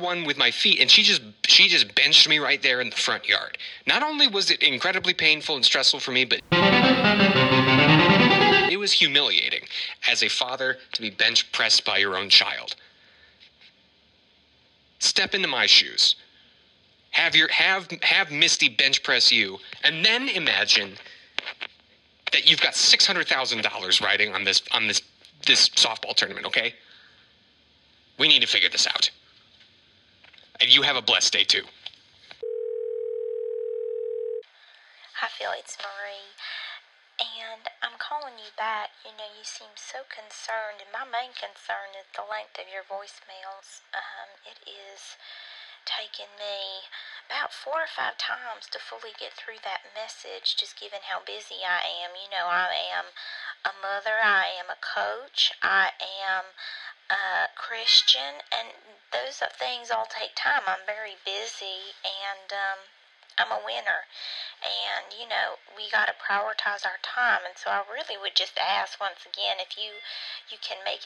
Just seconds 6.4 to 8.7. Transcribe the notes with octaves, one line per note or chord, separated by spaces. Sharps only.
F3
G3
B3
C4
G#3
G3
C3
C3
C3
D3
D#3
F3
G3
B3
G4
G#4
G4